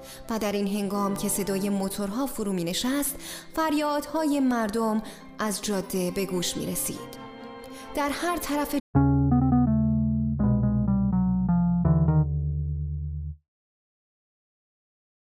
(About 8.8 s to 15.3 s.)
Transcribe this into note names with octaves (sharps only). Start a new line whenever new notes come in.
D#2 C#3 C#4
B3
C4
B3
A3
C2 B2 G#3
G#3
G3
F#3
F3
D#2 D3 E3
D#3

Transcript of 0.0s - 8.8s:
و در این هنگام که صدای موتورها فرو می نشست فریادهای مردم از جاده به گوش می رسید. در هر طرف